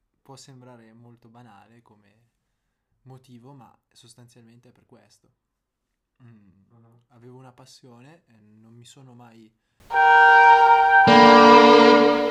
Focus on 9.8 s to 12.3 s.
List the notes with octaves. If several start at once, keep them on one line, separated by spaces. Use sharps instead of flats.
A#4 G5
D3 A#3 B5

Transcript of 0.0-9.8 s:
può sembrare molto banale come motivo, ma sostanzialmente è per questo. Mm. Uh-huh. Avevo una passione e non mi sono mai